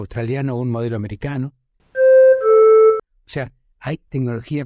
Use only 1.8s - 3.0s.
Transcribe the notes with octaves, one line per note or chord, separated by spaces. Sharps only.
C5
A4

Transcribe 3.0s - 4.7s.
O sea, hay tecnología,